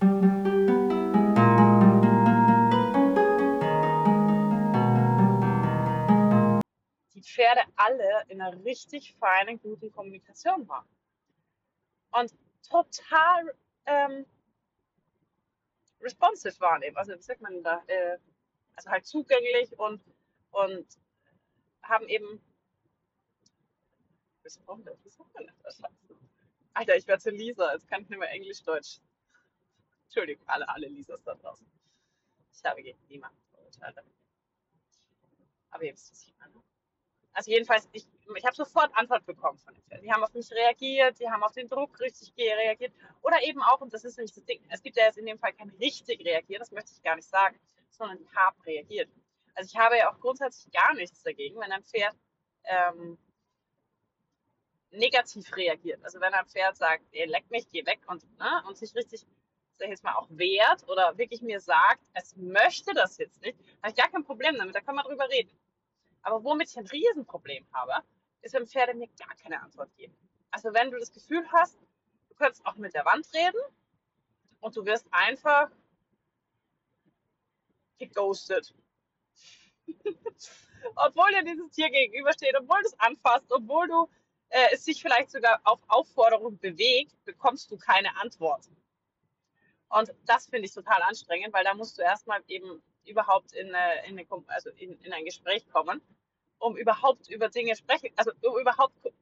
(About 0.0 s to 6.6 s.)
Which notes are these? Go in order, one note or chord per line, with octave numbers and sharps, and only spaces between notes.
G3
G3
G4
B3
E4
G#3
A#2
G#3
G3
A#3
A#3
A#3
B4
C#4
G#4
C#4
D#3
D#4
G#3
D#4
A#3
B2
A#3
G3
E2
D#3
D#3
G#3
A#2